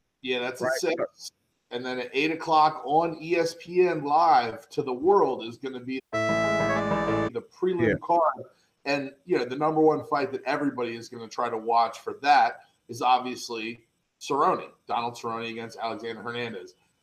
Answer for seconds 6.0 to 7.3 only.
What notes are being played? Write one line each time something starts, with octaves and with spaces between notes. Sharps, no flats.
A2 E5
A1
G#3
A1
C#5
G#3 D5
A1
A2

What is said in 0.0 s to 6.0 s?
Yeah, that's at six. And then at eight o'clock on ESPN Live to the world is going to be